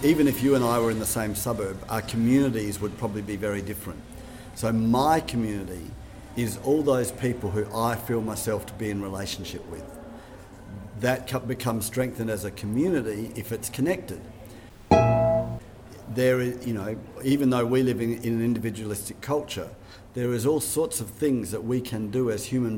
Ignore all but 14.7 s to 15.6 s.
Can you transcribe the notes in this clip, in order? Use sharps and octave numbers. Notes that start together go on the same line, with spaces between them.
B1 F#2 A#2 E5 G#5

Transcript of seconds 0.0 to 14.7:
even if you and I were in the same suburb, our communities would probably be very different. So my community is all those people who I feel myself to be in relationship with that becomes strengthened as a community if it's connected.